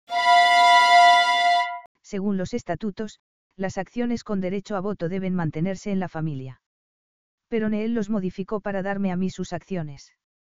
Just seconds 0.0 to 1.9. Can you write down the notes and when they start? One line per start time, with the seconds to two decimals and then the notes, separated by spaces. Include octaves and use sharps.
0.13 F5 B5